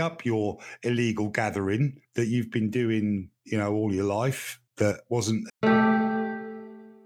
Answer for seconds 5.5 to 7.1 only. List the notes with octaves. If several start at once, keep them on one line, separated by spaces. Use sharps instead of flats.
A3 G4